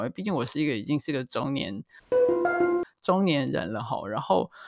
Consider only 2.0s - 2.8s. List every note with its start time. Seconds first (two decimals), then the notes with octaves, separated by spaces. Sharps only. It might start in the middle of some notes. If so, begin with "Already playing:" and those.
2.12 B4
2.29 F4
2.45 F5
2.60 F4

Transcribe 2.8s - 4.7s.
中年人了哈，然后